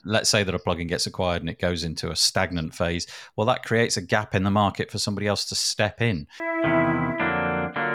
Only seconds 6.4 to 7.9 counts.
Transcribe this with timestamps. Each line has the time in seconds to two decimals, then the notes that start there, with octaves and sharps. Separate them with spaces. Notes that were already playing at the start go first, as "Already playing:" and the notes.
Already playing: E4 E5
6.64 E2 C3 D#3
7.20 F2 D3 F#3 A#3 D4
7.76 D3 F#3 A#3 D4 F4 F5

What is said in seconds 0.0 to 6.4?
let's say that a plugin gets acquired and it goes into a stagnant phase. Well, that creates a gap in the market for somebody else to step in.